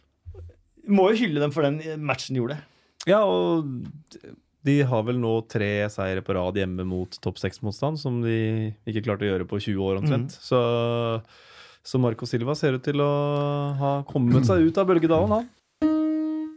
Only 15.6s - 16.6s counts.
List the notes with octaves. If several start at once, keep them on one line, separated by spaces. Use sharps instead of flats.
D#4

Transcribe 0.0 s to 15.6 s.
må jo hylle dem for den matchen de gjorde. Ja, og de har vel nå tre seire på rad hjemme mot topp seks-motstand, som de ikke klarte å gjøre på 20 år omtrent. Så, så Marco Silva ser ut til å ha kommet seg ut av bølgedalen, han.